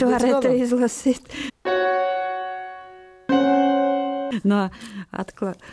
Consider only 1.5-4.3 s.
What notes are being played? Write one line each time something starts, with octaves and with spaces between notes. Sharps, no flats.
F#4 C#5 F#5
C#4 C5 F#5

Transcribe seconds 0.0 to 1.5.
Šeit varētu izlasīt